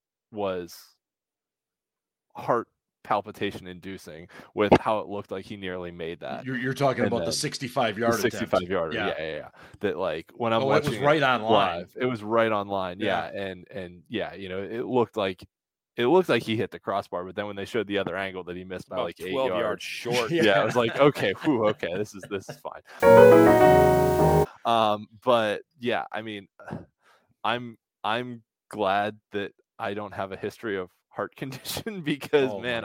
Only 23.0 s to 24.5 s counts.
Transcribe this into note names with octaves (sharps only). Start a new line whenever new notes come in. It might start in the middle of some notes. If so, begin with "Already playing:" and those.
A#2 F#3 A#4 C#5
G#4 B4
E4 G#4
D#4 F#4
E2 C#3 F#3 D#4 F#4
E2 D#3 G#3